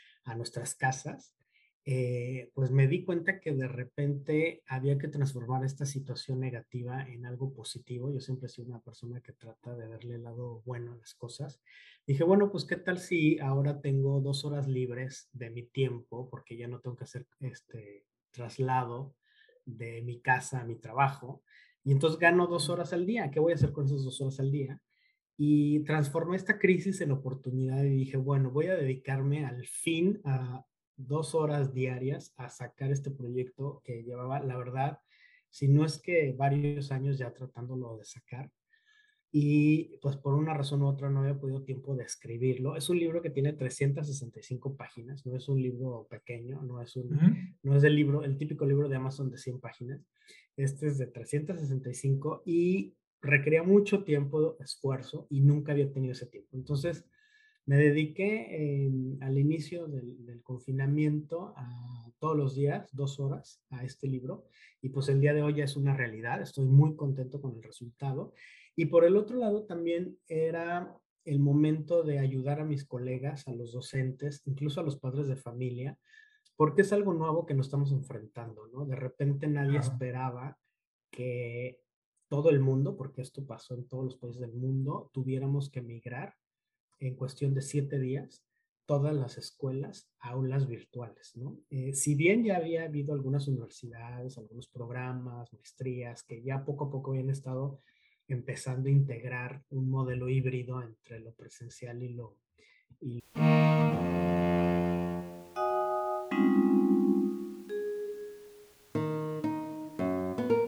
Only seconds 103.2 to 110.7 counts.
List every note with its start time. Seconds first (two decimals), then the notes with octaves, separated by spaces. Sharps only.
103.37 D#3 A#3
103.93 F2
105.56 F#4 D#5 F#5 G#5 D#6
106.31 G3 G#3 C4 C#4 D#4 F4
107.69 G#4
108.95 D#3
109.44 D#4
109.99 F#2
110.38 B3
110.50 A#4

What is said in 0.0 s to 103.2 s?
a nuestras casas, eh, pues me di cuenta que de repente había que transformar esta situación negativa en algo positivo. Yo siempre sido una persona que trata de verle el lado bueno a las cosas. Dije, bueno, pues qué tal si ahora tengo dos horas libres de mi tiempo, porque ya no tengo que hacer este, traslado de mi casa a mi trabajo y entonces gano dos horas al día. ¿Qué voy a hacer con esas dos horas al día? y transformé esta crisis en oportunidad y dije, bueno, voy a dedicarme al fin a dos horas diarias a sacar este proyecto que llevaba, la verdad, si no es que varios años ya tratándolo de sacar. Y pues por una razón u otra no había podido tiempo de escribirlo. Es un libro que tiene 365 páginas, no es un libro pequeño, no es, un, no es el libro, el típico libro de Amazon de 100 páginas. Este es de 365 y requería mucho tiempo, esfuerzo y nunca había tenido ese tiempo. Entonces, me dediqué al inicio del, confinamiento a todos los días, dos horas, a este libro. Y pues el día de hoy ya es una realidad. Estoy muy contento con el resultado. Y por el otro lado también era el momento de ayudar a mis colegas, a los docentes, incluso a los padres de familia, porque es algo nuevo que nos estamos enfrentando, ¿no? De repente nadie esperaba que todo el mundo, porque esto pasó en todos los países del mundo, tuviéramos que migrar en cuestión de siete días todas las escuelas aulas virtuales. Eh, si bien ya había habido algunas universidades, algunos programas, maestrías, que ya poco a poco habían estado empezando a integrar un modelo híbrido entre lo presencial y lo, y